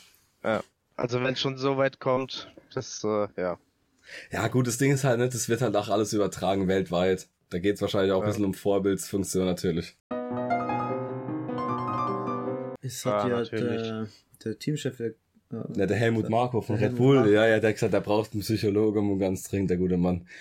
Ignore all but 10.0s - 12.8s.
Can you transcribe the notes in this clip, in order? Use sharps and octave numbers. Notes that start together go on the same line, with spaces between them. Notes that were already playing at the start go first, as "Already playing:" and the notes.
B3 D#5
B2
D#5
B3 F5
D#6
B2 G#5
D#6
C3
C3
D#3
B3
C6
B2 D6
C6
B2 D#6
C6
D6
G3 C6
B3 D6
C3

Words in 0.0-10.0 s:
ja. Also wenn es schon so weit kommt, das, äh, ja. Ja, gut, das Ding ist halt, ne, das wird halt auch alles übertragen weltweit. Da geht's wahrscheinlich auch ein bisschen um Vorbildsfunktion natürlich.